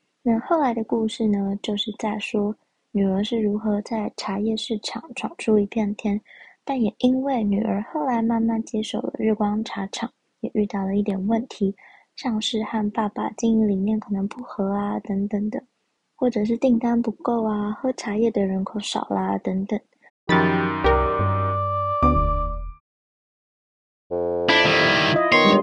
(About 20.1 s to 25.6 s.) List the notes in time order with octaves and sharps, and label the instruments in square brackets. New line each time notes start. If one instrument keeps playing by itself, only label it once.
[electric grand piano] F#2 D#3 [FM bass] F3 [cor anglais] G4 [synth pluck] B5 A6
[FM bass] C2 [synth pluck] G4 A#4 [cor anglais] D5
[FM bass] G2
[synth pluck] D2 [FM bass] B3 [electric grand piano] D6
[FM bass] E1
[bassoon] F2
[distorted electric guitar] D4 [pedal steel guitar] E4
[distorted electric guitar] D#3 G3 [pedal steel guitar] E4
[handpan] F4 D#5
[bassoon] D#3 [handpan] B3 [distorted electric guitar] C#5 [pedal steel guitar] C6
[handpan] G3 G#3 D4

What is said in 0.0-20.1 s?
那后来的故事呢，就是在说女儿是如何在茶叶市场闯出一片天，但也因为女儿后来慢慢接手了日光茶厂，也遇到了一点问题。像是和爸爸经营理念可能不合啊，等等的，或者是订单不够啊，喝茶叶的人口少啦、等等。